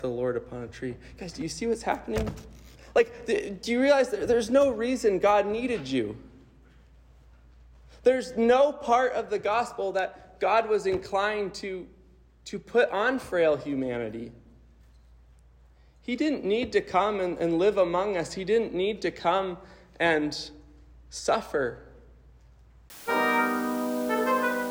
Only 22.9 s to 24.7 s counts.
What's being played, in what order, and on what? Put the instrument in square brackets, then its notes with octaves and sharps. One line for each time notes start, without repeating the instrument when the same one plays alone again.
[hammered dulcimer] G3 B3 D#4 [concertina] A#4
[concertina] A4
C5
B4